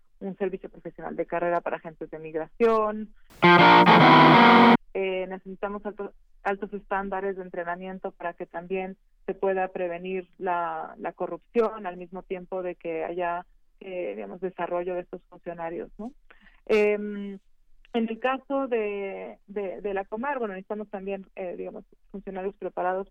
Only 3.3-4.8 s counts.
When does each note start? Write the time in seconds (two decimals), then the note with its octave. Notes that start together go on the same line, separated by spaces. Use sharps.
3.44 F3
3.59 F3 D4 A#4
3.88 E2 F3 A3 G#4 A#4
4.00 D#3 F#3 B3 C4 E4 F#4
4.32 F#3 A#3 B3